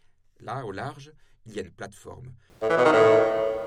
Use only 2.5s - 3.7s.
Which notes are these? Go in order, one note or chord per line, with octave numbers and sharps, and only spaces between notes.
A2
E3
B2
D#3
A2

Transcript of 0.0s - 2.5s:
Là, au large, il y a une plateforme.